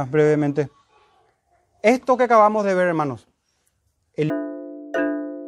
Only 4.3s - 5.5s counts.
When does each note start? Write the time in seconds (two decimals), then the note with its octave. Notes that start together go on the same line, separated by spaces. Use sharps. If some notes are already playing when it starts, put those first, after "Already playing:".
Already playing: D4 F4 A4 C5 E5
4.94 D4 F4 A4 C5 E5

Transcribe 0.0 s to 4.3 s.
brevemente. Esto que acabamos de ver, hermanos, el